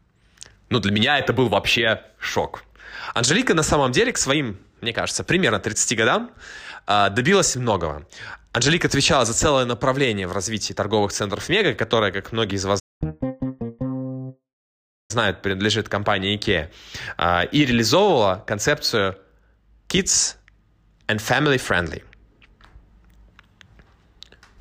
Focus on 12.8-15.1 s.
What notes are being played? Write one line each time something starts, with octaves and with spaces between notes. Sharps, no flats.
D#2 D#3
C3 C4
C3 C4
A#2 A#3
C3 C4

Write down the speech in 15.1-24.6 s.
знают, принадлежит компании IKEA, а, и реализовывала концепцию Kids and Family Friendly.